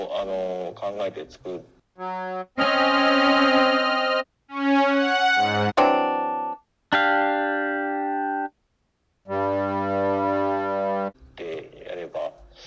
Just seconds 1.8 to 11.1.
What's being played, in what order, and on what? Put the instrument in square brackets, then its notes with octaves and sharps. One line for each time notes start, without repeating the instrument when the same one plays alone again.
[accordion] F#3
[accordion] C4 D#5 F6 [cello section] C#4
[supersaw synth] C#4
F#5
G#2
[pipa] E3 F#3 C4 D4
[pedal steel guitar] D4 G4 F5
[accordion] G2 G3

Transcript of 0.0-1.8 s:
あの考えて作っ